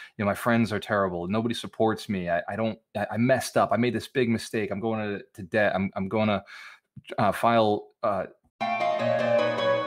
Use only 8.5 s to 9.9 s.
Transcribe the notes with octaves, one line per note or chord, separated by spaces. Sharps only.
A3 F5 G5
F3 D#5 F5
A#2 C#5 D#5
A#2 C5 D5
D#4 B4 C#5
F#3 B4 C#5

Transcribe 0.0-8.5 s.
you know my friends are terrible. Nobody supports me. I, I don't I, messed up. I made this big mistake. I'm going to, to debt. I'm, I'm going to uh, file uh,